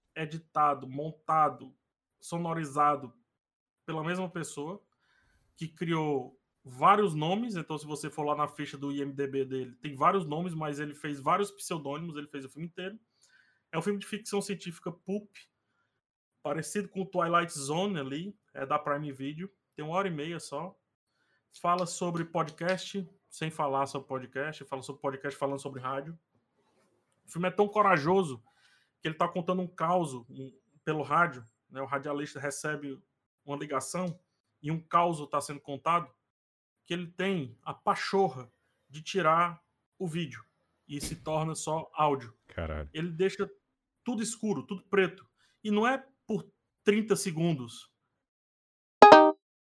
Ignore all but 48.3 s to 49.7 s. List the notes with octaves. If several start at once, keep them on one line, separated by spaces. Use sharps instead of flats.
G#4
D#4 G4